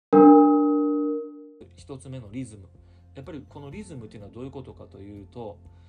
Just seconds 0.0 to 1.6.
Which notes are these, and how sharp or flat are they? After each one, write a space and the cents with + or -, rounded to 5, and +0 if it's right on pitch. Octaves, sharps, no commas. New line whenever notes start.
D4 +0 A#4 +0 D#6 +35